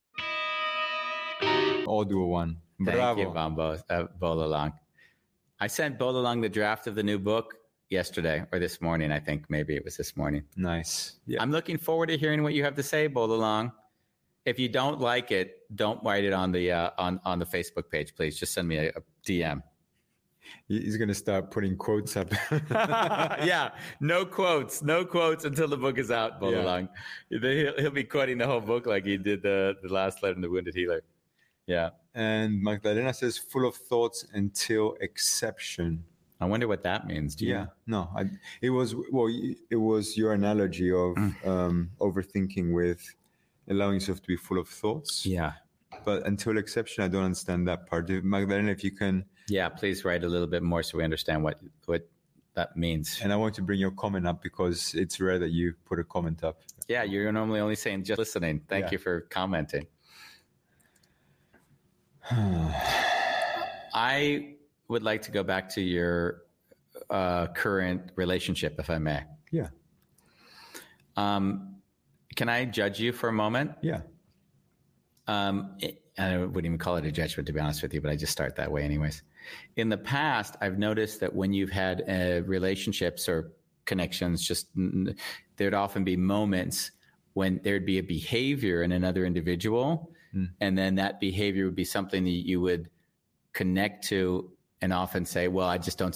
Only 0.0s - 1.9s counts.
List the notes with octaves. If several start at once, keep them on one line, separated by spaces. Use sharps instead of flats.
E4 D#5
D#4 F#4 G4 C#5 E5 A#5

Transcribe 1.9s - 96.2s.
audio one. Thank Bravo. you, Bombo, uh. I sent Bulelang the draft of the new book yesterday or this morning. I think maybe it was this morning. Nice. Yeah. I'm looking forward to hearing what you have to say, Bulelang. If you don't like it, don't write it on the uh, on on the Facebook page, please. Just send me a, a DM. He's going to start putting quotes up. yeah, no quotes, no quotes until the book is out. Bulelang, he'll, he'll be quoting the whole book like he did the the last letter in the Wounded Healer. Yeah, and Magdalena says, full of thoughts until exception. I wonder what that means. Do you? Yeah, no, I, it was well, it was your analogy of Mm. um, overthinking with allowing yourself to be full of thoughts. yeah, But until exception, I don't understand that part. Magdalena, if you can, yeah. Please write a little bit more so we understand what what that means. and I want to bring your comment up because it's rare that you put a comment up. Yeah, you're normally only saying just listening. Thank Yeah. you for commenting. I would like to go back to your uh, current relationship, if I may. Yeah, Um, can I judge you for a moment? yeah, Um, it, I wouldn't even call it a judgment, to be honest with you, but I just start that way, anyways. In the past, I've noticed that when you've had uh, relationships or connections, just mm, there'd often be moments when there'd be a behavior in another individual, and then that behavior would be something that you would connect to and often say, "Well, I just don't